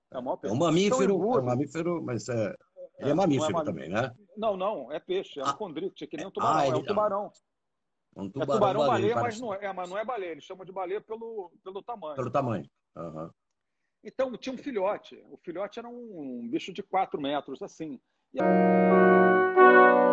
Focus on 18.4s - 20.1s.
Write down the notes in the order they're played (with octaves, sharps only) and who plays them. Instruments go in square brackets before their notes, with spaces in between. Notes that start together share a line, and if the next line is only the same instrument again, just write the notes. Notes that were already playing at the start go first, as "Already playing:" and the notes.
Already playing: [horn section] A#2 F#3 A#3 D#4
F#4
F#3 B3 D4 F#4